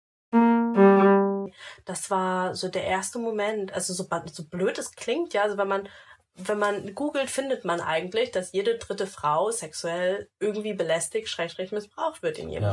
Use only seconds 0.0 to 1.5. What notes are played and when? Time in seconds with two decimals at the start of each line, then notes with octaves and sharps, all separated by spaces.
0.33 A#3
0.76 G3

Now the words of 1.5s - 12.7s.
Mhm. Das war so der erste Moment, also so, so blöd es klingt, ja, also wenn man wenn man googelt, findet man eigentlich, dass jede dritte Frau sexuell irgendwie belästigt, schrägstrich missbraucht wird in ihrem ja.